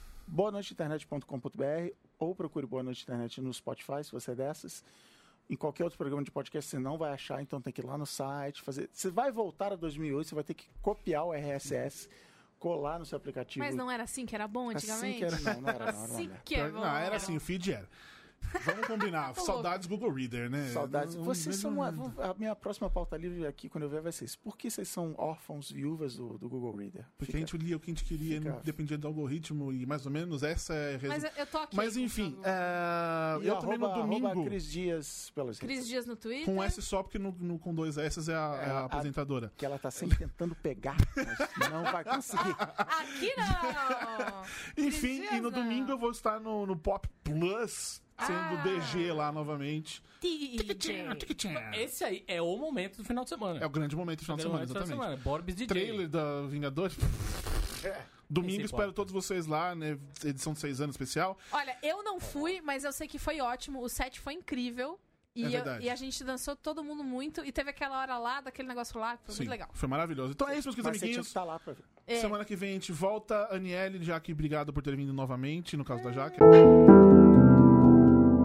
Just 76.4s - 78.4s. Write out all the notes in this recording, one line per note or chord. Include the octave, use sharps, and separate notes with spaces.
E3 A4
E2
G3
E2
C3
E2
E2
E2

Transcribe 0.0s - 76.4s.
Boa noite internet.com.br ou procure Boa Noite Internet no Spotify, se você é dessas. Em qualquer outro programa de podcast você não vai achar, então tem que ir lá no site, fazer. Você vai voltar a 2008, você vai ter que copiar o RSS, colar no seu aplicativo. Mas não era assim que era bom antigamente? Assim que era, não, não era, não, não, Assim que é bom. não, era assim, o feed era. Vamos combinar. Tô Saudades Google Reader, né? Saudades. Não- Vocês não- são. A, a minha próxima pauta livre aqui, quando eu ver, vai ser isso. Por que vocês são órfãos, viúvas do, do Google Reader? Porque Fica- a gente lia o que a gente queria, fica- dependia do algoritmo e mais ou menos essa é a resu- Mas eu- eu tô aqui. Mas enfim, é, E eu também no arroba- arroba domingo, Cris Dias pelas redes Cris Dias no Twitter. com S só, porque no, no- com dois S é a, é a É, a- apresentadora. que ela tá sempre tentando pegar, mas não vai conseguir. Aqui não! Enfim, Cris e no Dias, não. domingo eu vou estar no, no Pop Plus, sendo Ah. DG lá novamente. DJ. Esse aí é o momento do final de semana. É o grande momento do final de É semana, exatamente. semana. Borbs DJ. Trailer da Vingadores. Domingo Esse espero todos vocês lá, né? Edição de 6 anos especial. Olha, eu não fui, mas eu sei que foi ótimo. O set foi incrível. E, É eu- e a gente dançou todo mundo muito. E teve aquela hora lá, daquele negócio lá, que foi Sim, muito legal. foi maravilhoso. Então é isso, meus queridos Mas você tinha que amiguinhos. estar lá pra ver. É. Semana que vem a gente volta. Aniele, Jaque, obrigado por ter vindo novamente, no caso da Jaque.